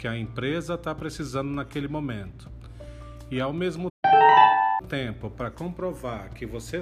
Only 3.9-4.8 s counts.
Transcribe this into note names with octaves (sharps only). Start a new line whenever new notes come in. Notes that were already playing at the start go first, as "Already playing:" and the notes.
G5
A4
A#5
B5
A5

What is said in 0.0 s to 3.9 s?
que a empresa está precisando naquele momento, e ao mesmo